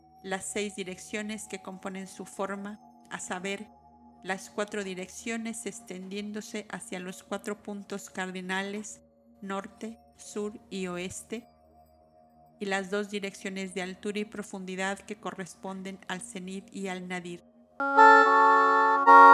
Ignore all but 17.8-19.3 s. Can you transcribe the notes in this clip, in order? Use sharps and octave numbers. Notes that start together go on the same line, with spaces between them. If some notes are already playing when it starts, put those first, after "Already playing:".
Already playing: C#4
A4 A5
C#4 F#4
C#4 F#4 A#4 A#5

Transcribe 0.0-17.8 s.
las seis direcciones que componen su forma, a saber, las cuatro direcciones extendiéndose hacia los cuatro puntos cardinales, norte, sur y oeste, y las dos direcciones de altura y profundidad que corresponden al cenit y al nadir.